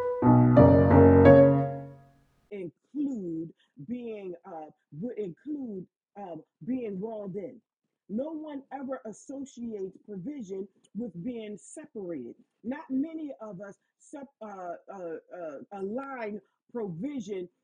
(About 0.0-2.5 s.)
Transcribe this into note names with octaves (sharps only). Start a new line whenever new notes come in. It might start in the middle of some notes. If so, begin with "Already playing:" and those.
Already playing: B4
B1 B2
F#1 F#2 C#3 D5
F#1 F#2 C#3
C#3 C#5